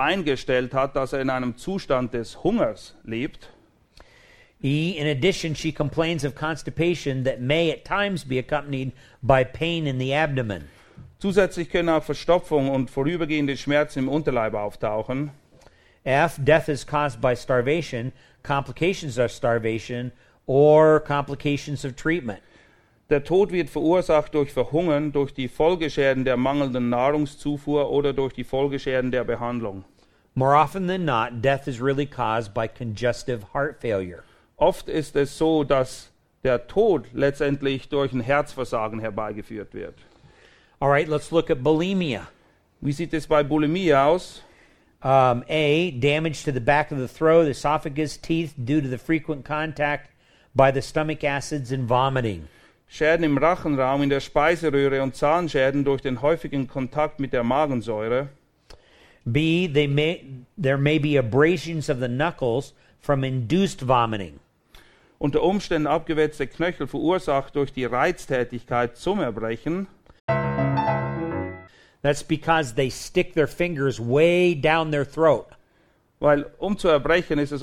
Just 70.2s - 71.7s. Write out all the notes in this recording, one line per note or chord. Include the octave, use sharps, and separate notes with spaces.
C#2 E5
C#2
C#3 E5
C#2 A5
C#2 E5 G#5
C#2
E3
F#2